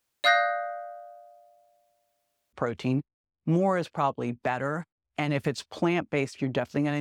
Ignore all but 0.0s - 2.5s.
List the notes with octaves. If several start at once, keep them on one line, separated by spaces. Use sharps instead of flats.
D5 F5 D#6 F#6 G6 A#6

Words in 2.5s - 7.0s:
protein. More is probably better. And if it's plant based, you're definitely going to